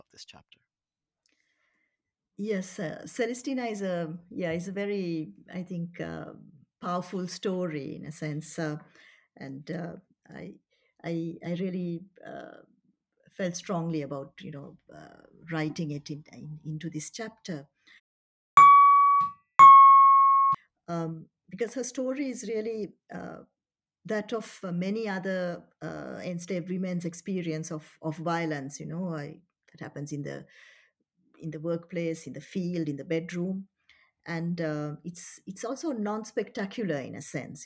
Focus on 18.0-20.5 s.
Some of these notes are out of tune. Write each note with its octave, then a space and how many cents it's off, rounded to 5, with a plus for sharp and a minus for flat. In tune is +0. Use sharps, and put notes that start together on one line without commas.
C#6 +35
C#6 -25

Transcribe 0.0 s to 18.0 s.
of this chapter? Yes, uh, Celestina is a yeah is a very I think uh, powerful story in a sense, uh, and uh, I I I really uh, felt strongly about you know uh, writing it in, in, into this chapter